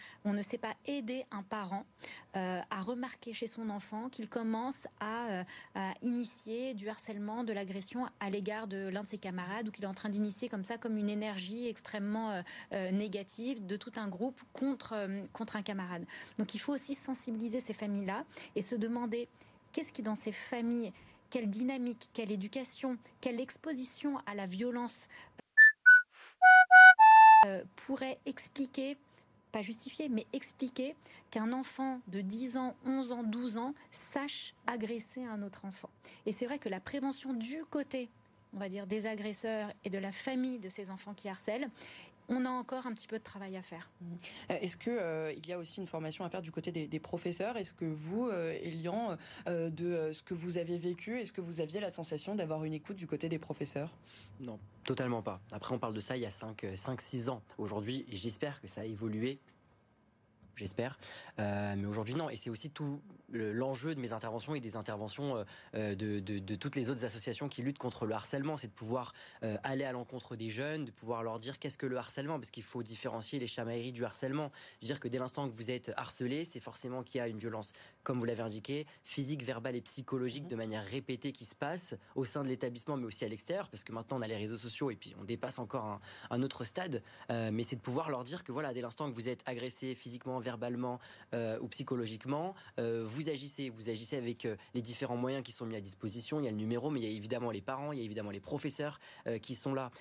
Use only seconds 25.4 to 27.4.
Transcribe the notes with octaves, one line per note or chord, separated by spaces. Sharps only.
A6
F#6
F#5
F#5
A5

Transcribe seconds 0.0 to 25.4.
on ne sait pas aider un parent euh, à remarquer chez son enfant qu'il commence à, à, initier du harcèlement, de l'agression à l'égard de l'un de ses camarades ou qu'il est en train d'initier comme ça, comme une énergie extrêmement euh, euh, négative de tout un groupe contre, euh, contre un camarade. Donc il faut aussi sensibiliser ces familles-là et se demander qu'est-ce qui dans ces familles quelle dynamique, quelle éducation, quelle exposition à la violence